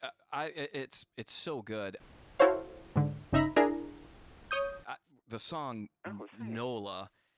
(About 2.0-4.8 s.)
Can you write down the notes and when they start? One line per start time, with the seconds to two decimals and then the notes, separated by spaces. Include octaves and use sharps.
2.39 E4 F#4 A4 C5 C#5 F5
2.96 G#2 D3
3.33 G1 C#3 D#4 E5 A#5 B5
3.56 D4 E4 G#4 A#4 A#5
4.51 C#5 D#6 G6